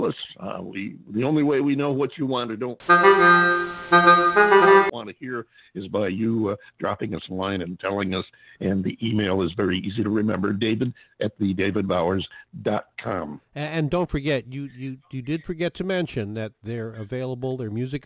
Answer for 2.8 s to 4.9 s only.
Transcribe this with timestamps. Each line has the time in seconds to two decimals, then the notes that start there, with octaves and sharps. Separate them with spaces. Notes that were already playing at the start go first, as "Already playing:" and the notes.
2.89 F3
3.03 G3
3.19 F3
3.92 F3
4.07 F3
4.36 G#3
4.51 G3
4.62 F3
4.66 G3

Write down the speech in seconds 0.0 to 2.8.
us. Uh, we the only way we know what you want or don't